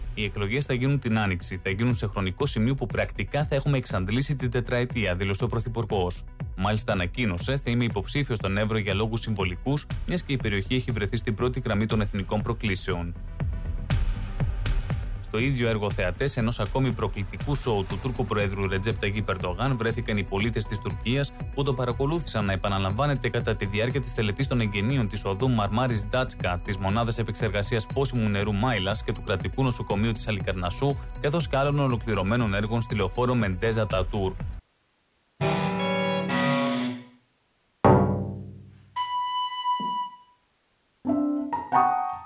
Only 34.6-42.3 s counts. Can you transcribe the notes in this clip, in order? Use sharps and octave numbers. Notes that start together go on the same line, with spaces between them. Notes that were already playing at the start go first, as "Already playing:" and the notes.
D#2 D3 E3 F#3 G3 A#3
C#5
A#2 C#3 B3
B1 G2 C#3
B5
C4 D4 E5
A#5
F#5 G5 A5 A#5 C#6 D#6